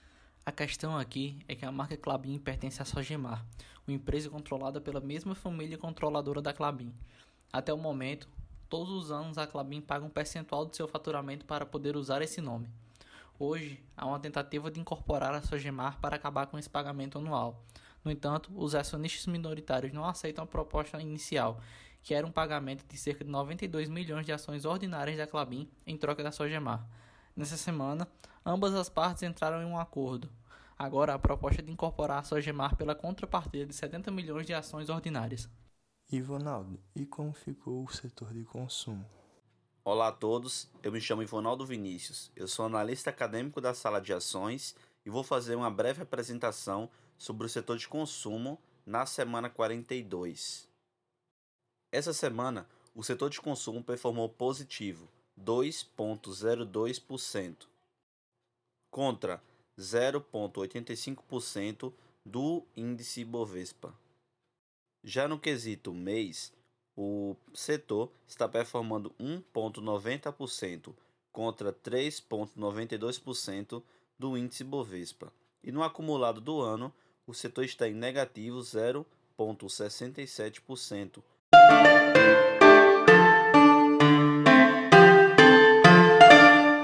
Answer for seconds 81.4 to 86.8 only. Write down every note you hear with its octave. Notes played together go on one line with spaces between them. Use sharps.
F5
A3 D4
D5
A2 C5
A3 D4 G4
F3 A4
D4
D3
A3 C4
F3 G4
C4 A4
F3 A4
F5
D4 D5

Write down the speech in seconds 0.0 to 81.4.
A questão aqui é que a marca Clabin pertence à Sogemar, uma empresa controlada pela mesma família controladora da Clabin. Até o momento, todos os anos a Clabin paga um percentual do seu faturamento para poder usar esse nome. Hoje, há uma tentativa de incorporar a Sogemar para acabar com esse pagamento anual. No entanto, os acionistas minoritários não aceitam a proposta inicial, que era um pagamento de cerca de 92 milhões de ações ordinárias da Clabin em troca da Sogemar. Nessa semana, ambas as partes entraram em um acordo. Agora, a proposta é de incorporar a Sogemar pela contrapartida de 70 milhões de ações ordinárias. Ivonaldo, e como ficou o setor de consumo? Olá a todos, eu me chamo Ivonaldo Vinícius, eu sou analista acadêmico da sala de ações e vou fazer uma breve apresentação sobre o setor de consumo na semana 42. Essa semana, o setor de consumo performou positivo, 2,02%, contra 0,85% do índice Bovespa. Já no quesito mês, o setor está performando 1,90% contra 3,92% do índice Bovespa. E no acumulado do ano, o setor está em negativo 0,67%